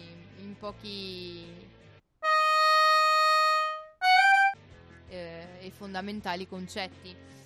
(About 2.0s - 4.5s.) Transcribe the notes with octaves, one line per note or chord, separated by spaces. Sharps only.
D#5
F#5
G5
G5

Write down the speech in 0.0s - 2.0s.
in, pochi